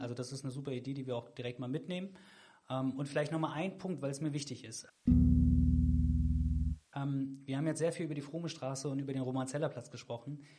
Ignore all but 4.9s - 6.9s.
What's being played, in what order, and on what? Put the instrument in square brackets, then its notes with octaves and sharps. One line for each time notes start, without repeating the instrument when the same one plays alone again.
[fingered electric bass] A#1 D#2 F#3 B3